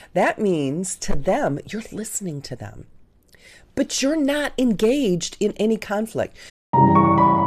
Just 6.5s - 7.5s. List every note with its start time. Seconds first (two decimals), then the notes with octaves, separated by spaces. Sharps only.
6.73 C#3 E3 G3 A#5
6.95 C#6
7.18 B5